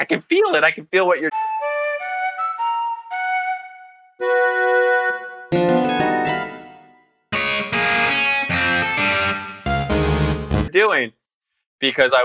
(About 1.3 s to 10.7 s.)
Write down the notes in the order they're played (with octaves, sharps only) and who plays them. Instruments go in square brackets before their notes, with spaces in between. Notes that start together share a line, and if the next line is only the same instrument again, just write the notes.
[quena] A5
D5
F#5
E6
A#5
F#5
[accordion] F#4 B4
[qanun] F3 D4
B3
A4 G#5
G3 D#4 F#4
E5 F5 B5
[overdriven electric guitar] G#3 C#5
A#3 G#4
C#4
F2 C4
A4
G3 D4
[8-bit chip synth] C#2 F5
D2 D#3 G#3
D2 G#2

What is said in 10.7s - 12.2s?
doing, because I